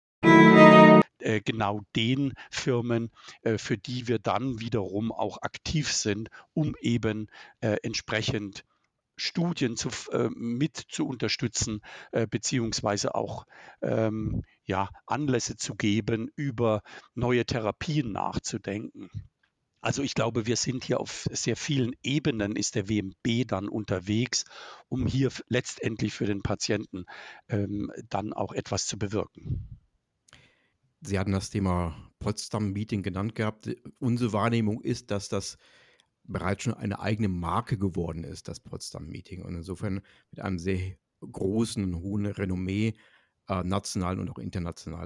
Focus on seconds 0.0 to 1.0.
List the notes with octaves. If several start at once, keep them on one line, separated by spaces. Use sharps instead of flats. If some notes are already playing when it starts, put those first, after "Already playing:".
D#3 F#3 A3 E4
D#4